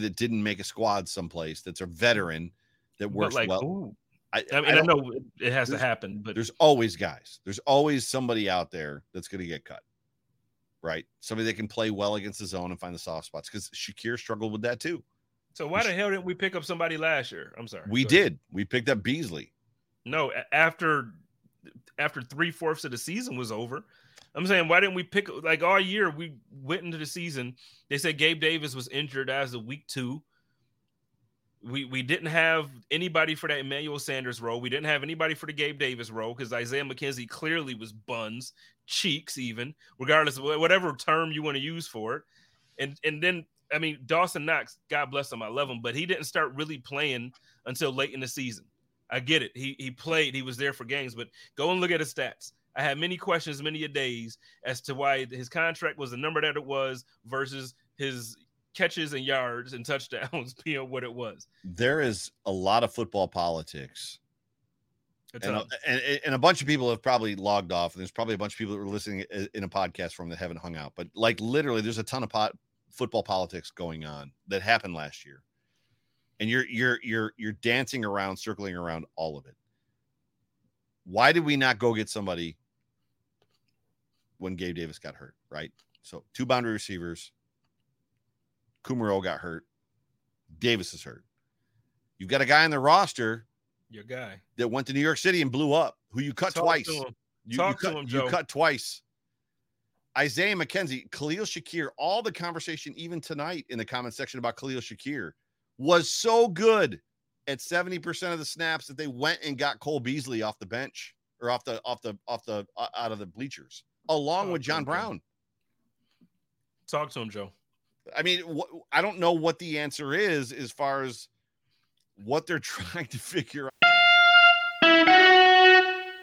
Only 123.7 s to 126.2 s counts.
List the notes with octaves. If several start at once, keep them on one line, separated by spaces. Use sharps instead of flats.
F5
E4
F#4 F#5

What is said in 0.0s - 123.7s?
that didn't make a squad someplace that's a veteran that works like, well. ooh, I, I mean, I I, know it- it has to happen, but there's always guys. There's always somebody out there that's going to get cut, right? Somebody that can play well against the zone and find the soft spots because Shakir struggled with that too. so why the hell didn't we pick up somebody last year? I'm sorry, We did. We picked up Beasley. No, after after three fourths of the season was over. I'm saying, why didn't we pick like all year? We went into the season. They said Gabe Davis was injured as of week two. We we didn't have anybody for that Emmanuel Sanders role. We didn't have anybody for the Gabe Davis role because Isaiah McKenzie clearly was buns, cheeks, even regardless of whatever term you want to use for it. And and then I mean Dawson Knox, God bless him, I love him, but he didn't start really playing until late in the season. I get it. He he played. He was there for games, but go and look at his stats. I had many questions, many a days as to why his contract was the number that it was versus his catches and yards and touchdowns being what it was. There is a lot of football politics And, a- and and a bunch of people have probably logged off. And there's probably a bunch of people that were listening in a podcast from that haven't hung out. But like literally, there's a ton of pot, football politics going on that happened last year, and you're you're you're you're dancing around, circling around all of it. Why did we not go get somebody when Gabe Davis got hurt? Right. So two boundary receivers. Kumaro got hurt. Davis is hurt. You've got a guy on the roster Your guy. that went to New York City and blew up, who you cut Talk twice. You, you to cut, him, you cut twice. Isaiah McKenzie, Khalil Shakir, all the conversation, even tonight in the comment section about Khalil Shakir, was so good at 70% of the snaps that they went and got Cole Beasley off the bench or off the off the off the uh, out of the bleachers, along Oh, with John. Brown. Talk to him, Joe. I mean, wh- I don't know what the answer is as far as what they're trying to figure